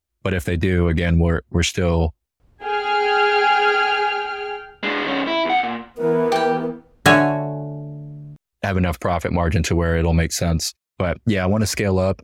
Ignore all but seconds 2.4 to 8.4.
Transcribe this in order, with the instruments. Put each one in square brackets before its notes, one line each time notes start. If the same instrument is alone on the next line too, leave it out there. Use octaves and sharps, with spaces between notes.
[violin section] G#4 G5 F6
[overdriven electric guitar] G#3 D4
D#3 C#4
E4
E2 F#5
A#2
[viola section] E3 B3 [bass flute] A#4
[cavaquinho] G4 G5
[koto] D3 A3 F#4 C#5 G#5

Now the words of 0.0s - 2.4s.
But if they do, again, we're, we're still